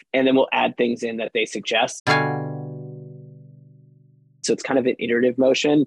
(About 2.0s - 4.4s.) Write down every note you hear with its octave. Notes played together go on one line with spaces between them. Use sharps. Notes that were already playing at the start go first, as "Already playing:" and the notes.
B2 D3 G3 F#4 F5 G#5